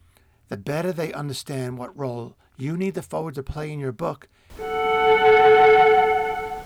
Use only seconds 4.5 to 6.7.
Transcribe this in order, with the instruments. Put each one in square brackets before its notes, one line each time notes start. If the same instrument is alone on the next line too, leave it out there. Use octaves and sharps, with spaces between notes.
[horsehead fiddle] A4 F#5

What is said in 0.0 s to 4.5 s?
the better they understand what role you need the foreword to play in your book